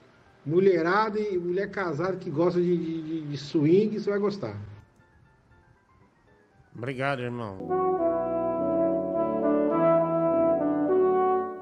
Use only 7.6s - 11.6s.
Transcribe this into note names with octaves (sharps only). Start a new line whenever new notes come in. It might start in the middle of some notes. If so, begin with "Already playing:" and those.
Already playing: F#2 E3 B3
F#4
B1 B2 B3 E4
F#2 D3 F#3
D2 D3 F#3 A3 E4
D4
E2 E3 B3 E4
E4
F#2 D3 B3
D4
F#2 F#3 A3 F#4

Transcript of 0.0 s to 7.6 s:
Mulherada e mulher casada que gosta de, de, de swing, você vai gostar. Obrigado, irmão.